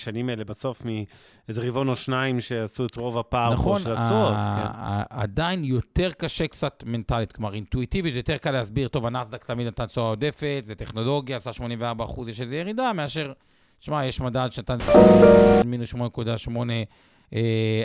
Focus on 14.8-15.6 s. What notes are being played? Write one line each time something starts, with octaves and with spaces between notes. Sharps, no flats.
D5
G#2 F#3 A#3 F4 B4 D#5
A#4 D5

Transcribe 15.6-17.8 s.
מינוס 8.8 אה,